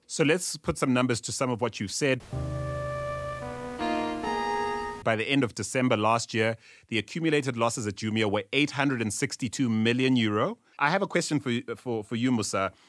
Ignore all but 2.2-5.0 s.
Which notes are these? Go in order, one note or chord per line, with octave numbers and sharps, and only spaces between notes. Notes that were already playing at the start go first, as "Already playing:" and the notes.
D#2 C3 D5
B3
A#3 D#4 F4 D#5
A#3 B3 G#4 A#5